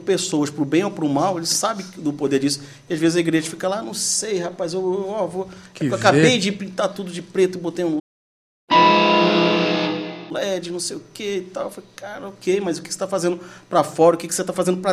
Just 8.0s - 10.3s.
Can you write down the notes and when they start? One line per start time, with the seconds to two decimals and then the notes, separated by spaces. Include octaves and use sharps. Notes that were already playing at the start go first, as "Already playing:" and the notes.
8.71 F3 G#3 D#4 B4 B5